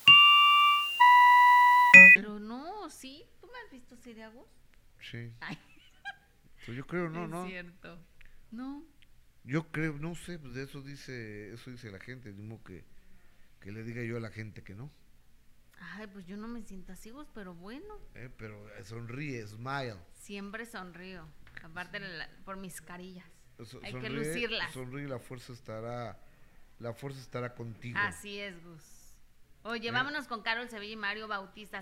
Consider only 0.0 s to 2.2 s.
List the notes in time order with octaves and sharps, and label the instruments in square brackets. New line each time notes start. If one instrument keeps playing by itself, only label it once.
[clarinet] D6 [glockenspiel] F7
[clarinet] B5
[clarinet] F#3 [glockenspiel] B6 D#7